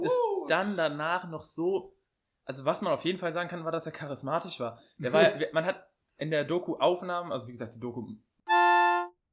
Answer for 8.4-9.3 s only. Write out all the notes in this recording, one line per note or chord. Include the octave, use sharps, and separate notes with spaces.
F4 A5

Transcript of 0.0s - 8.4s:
Und ist Uh. dann danach noch so, also was man auf jeden Fall sagen kann, war, dass er charismatisch war. Der war, man hat in der Doku Aufnahmen, also wie gesagt, die Doku,